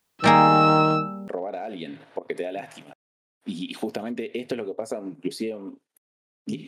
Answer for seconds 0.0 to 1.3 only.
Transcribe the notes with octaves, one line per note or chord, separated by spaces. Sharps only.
D#3 G3 A#3 G#4 E6